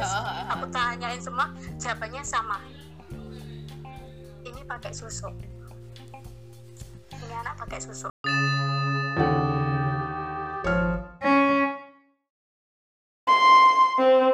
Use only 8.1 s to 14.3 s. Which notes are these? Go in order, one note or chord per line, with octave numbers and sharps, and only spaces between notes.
C#3 D#6 A6 E7
D#2 D3 G4 F#5
G#1 F3 C#5 F6
C#4
C6
C4